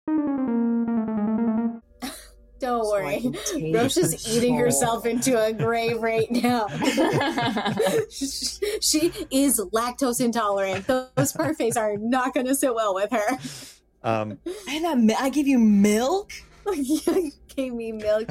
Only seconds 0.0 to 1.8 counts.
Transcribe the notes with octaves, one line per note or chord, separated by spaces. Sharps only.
D#4
D4
C#4
C4
A#3
A#3
A3
A3
G#3
A3
A#3
A3
A#3